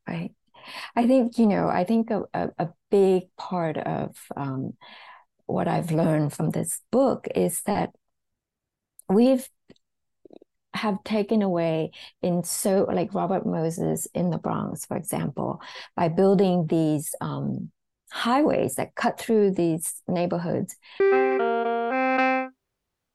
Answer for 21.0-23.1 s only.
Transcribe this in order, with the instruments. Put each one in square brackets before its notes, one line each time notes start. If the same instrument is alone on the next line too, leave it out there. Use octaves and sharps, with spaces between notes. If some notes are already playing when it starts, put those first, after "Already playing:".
Already playing: [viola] G4
[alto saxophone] C4
A#3
A#3
C4
C4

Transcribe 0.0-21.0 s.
Right, right. I think, you know, I think a, a, a big part of um, what I've learned from this book is that we've have taken away in so like Robert Moses in the Bronx, for example, by building these um, highways that cut through these neighborhoods.